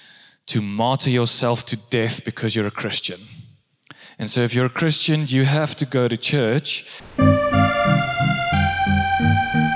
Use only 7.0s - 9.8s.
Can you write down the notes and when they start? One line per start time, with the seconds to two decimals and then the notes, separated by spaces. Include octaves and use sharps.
7.18 G2 D#3 G#3 C4 D5
7.52 G2 D#3 G#3 C4 F5
7.85 C3 D#3 G3 F5
8.19 C3 D#3 G3 F5
8.52 F2 D3 G3 G5
8.87 F2 D3 G3
9.20 G2 D#3 A#3
9.54 D#3 A#3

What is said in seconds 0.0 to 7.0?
to martyr yourself to death because you're a Christian. And so, if you're a Christian, you have to go to church.